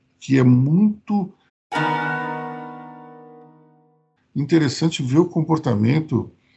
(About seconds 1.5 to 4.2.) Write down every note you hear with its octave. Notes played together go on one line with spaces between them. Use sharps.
D#3 B3 D4 A#4 F#5 G#5